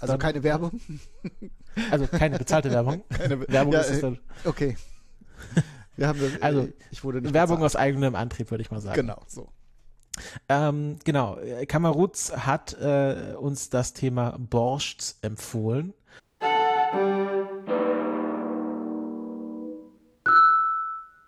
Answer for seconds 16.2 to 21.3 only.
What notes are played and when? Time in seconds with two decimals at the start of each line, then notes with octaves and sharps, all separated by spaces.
16.41 A4 F#5
16.91 G3
17.67 G3 A#3 D#4 G4 B4 D5
20.26 E6 F#6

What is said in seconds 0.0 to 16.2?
Also keine Werbung. Also keine bezahlte Werbung. Keine, Werbung ja, ist es dann. äh, Okay. Wir haben das, Also, äh, ich wurde nicht Werbung bezahlt. aus eigenem Antrieb, würde ich mal sagen. Genau, so. Ähm, genau, äh, Kameruz hat äh, uns das Thema Borscht empfohlen.